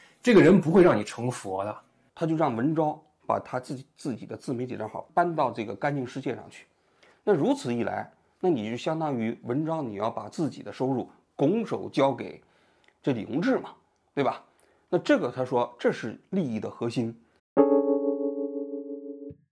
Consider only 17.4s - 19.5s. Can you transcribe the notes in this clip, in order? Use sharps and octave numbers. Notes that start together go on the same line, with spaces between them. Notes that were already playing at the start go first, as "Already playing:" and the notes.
C#4 D4 G#4 A4 C#5